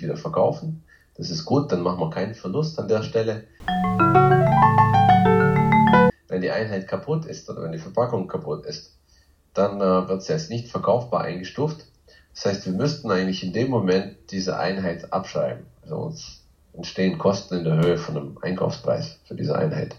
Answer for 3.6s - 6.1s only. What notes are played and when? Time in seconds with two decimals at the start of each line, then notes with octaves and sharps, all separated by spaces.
3.68 F#3
3.84 A2
4.00 C#3 E4
4.15 C#3 F#4
4.30 E3 F#4
4.41 E5
4.47 A3
4.52 G5
4.57 B5
4.62 A2 A5
4.78 A2 A5
4.94 F#3 G5
5.09 F#3 F#5
5.25 G4 A4
5.40 D3
5.56 A3
5.72 A3
5.87 F#3
5.93 B4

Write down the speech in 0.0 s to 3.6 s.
wieder verkaufen. Das ist gut, dann machen wir keinen Verlust an der Stelle.